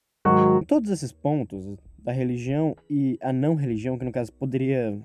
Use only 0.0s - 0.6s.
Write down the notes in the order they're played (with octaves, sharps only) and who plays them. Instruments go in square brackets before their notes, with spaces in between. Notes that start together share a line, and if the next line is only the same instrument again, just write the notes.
[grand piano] G#2 D#3 F#3 F#4